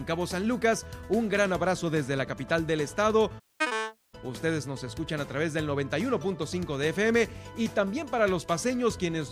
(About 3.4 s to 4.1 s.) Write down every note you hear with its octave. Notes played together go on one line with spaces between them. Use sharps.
D#4
B3
A3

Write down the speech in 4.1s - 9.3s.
Ustedes nos escuchan a través del 91.5 de FM y también para los paseños quienes